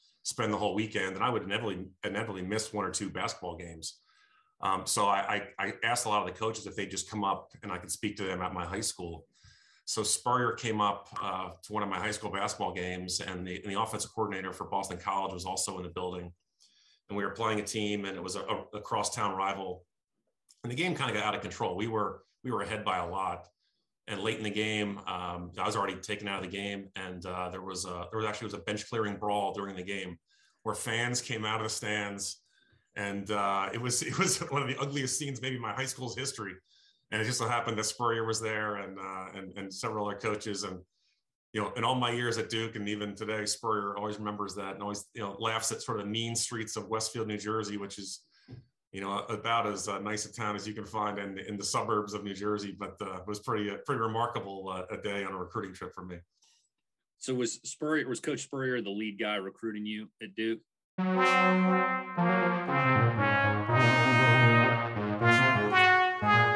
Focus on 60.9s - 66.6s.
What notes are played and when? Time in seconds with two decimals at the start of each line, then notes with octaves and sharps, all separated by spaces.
60.98 F#3
61.15 C4
61.66 C4
62.17 F3 A#3
62.29 F#3
62.42 F3
62.67 C#3 C4
62.85 C3
62.96 G#2
63.01 A#2
63.17 G#2 C#4
63.43 G#2
63.68 A#2 D#4
63.76 C3
63.83 A#2
63.91 C3
63.97 A#2
64.05 C3
64.12 A#2
64.19 C3
64.27 A#2
64.35 C3
64.42 A#2
64.64 C3
64.70 A#2
64.96 G#2
65.20 A#2 F4
65.38 C3
65.55 G#2
65.71 F#4
66.22 G#2 G#4
66.33 A#2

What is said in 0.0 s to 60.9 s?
spend the whole weekend, and I would inevitably inevitably miss one or two basketball games. Um, so I, I, I asked a lot of the coaches if they'd just come up and I could speak to them at my high school. So Spurrier came up uh, to one of my high school basketball games, and the, and the offensive coordinator for Boston College was also in the building and we were playing a team, and it was a, a crosstown rival. And the game kind of got out of control. We were we were ahead by a lot, and late in the game, um, I was already taken out of the game, and uh, there was a, there was actually was a bench clearing brawl during the game, where fans came out of the stands, and uh, it was it was one of the ugliest scenes maybe in my high school's history. And it just so happened that Spurrier was there, and uh, and and several other coaches, and you know, in all my years at Duke and even today, Spurrier always remembers that and always, you know, laughs at sort of mean streets of Westfield, New Jersey, which is, you know, about as uh, nice a town as you can find in, in the suburbs of New Jersey. But uh, it was pretty, uh, pretty remarkable uh, a day on a recruiting trip for me. So was Spurrier, was Coach Spurrier the lead guy recruiting you at Duke?